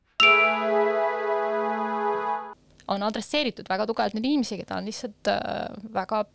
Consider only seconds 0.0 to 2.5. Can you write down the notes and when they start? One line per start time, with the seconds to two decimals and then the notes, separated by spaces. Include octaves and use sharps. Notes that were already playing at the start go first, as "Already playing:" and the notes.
0.20 A3 G#4 B4 E5 E6 D7 F7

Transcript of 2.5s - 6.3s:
on adresseeritud väga tugevalt neid inimesi, keda on lihtsalt äh, väga